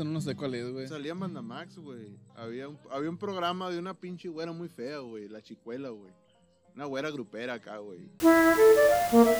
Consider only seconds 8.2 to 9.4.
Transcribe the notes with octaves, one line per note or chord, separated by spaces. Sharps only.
E4
A4
D5
F5
A#3
E5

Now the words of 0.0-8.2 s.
No sé cuál es, güey. Salía Mandamax, güey. Había un, había un programa de una pinche güera muy fea, güey. La chicuela, güey. Una güera grupera acá, güey.